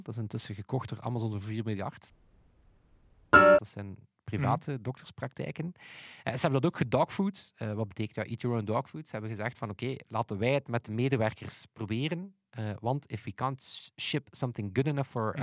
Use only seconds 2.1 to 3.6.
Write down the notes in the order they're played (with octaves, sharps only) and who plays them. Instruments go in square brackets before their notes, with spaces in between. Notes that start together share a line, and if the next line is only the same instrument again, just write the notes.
[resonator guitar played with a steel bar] F#3 G3 D4 [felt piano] E6 F6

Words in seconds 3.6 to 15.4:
Dat zijn private dokterspraktijken. Eh, ze hebben dat ook gedogfood. Eh, wat betekent ja, eat your own dog food. Ze hebben gezegd van oké, laten wij het met de medewerkers proberen. Eh, want if we can't ship something good enough for our Mhm.